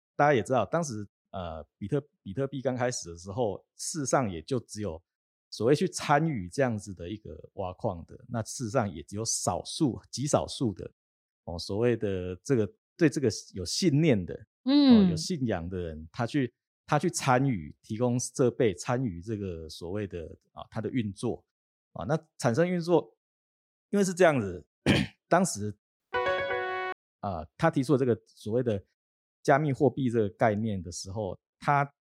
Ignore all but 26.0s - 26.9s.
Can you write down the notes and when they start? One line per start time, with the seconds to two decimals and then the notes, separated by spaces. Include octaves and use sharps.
26.14 F#4 B4
26.26 C#5
26.38 C#5
26.50 F#4 B4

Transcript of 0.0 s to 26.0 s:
大家也知道，当时呃，比特比特币刚开始的时候，事实上也就只有所谓去参与这样子的一个挖矿的，那事实上也只有少数极少数的哦，所谓的这个对这个有信念的哦，嗯。有信仰的人，他去他去参与提供设备，参与这个所谓的啊它的运作。啊，那产生运作，因为是这样子，当时